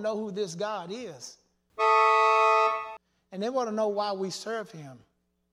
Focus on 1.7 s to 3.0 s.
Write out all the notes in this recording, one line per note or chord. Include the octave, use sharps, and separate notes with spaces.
A4 E5 C#6 D#6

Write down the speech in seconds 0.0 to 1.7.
to know who this God is.